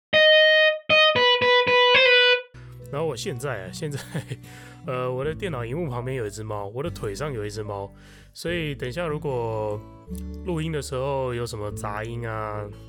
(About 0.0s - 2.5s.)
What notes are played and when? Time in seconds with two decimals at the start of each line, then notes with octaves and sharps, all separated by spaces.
0.14 D#5
0.90 D#5
1.16 B4
1.42 B4
1.67 B4
1.94 C5
2.05 B4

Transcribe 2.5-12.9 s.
然后我现在啊， 现在，呃，我的电脑荧幕旁边有一只猫，我的腿上有一只猫，所以等一下如果录音的时候有什么杂音啊、